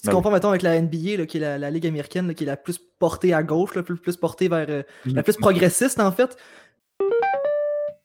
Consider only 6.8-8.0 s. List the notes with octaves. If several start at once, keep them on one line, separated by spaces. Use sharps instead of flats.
G4
A#4
G5
C#5
D5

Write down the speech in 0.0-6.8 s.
Tu comprends, mettons, avec la NBA, qui est la, Ligue américaine, qui est la plus portée à gauche, la plus, plus portée vers. Euh, mhm. la plus progressiste, en fait.